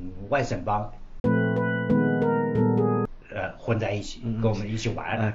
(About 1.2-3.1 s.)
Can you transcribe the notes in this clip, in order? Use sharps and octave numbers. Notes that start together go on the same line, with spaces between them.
A#2 F3 A3 C4 B4
B4
D#3 G#3 B3 B4
A#4
A#2 G3 B3 A4
G#4